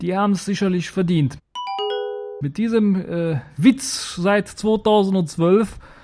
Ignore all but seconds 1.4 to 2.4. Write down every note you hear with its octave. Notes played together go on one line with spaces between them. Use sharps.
B5
G5
G#4
B4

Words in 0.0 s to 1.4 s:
Die haben es sicherlich verdient.